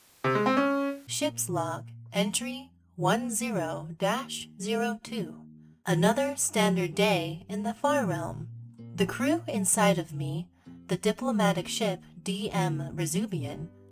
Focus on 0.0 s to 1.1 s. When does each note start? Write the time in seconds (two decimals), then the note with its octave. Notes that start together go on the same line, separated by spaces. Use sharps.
0.24 C3
0.35 G#3
0.46 C4
0.57 C#4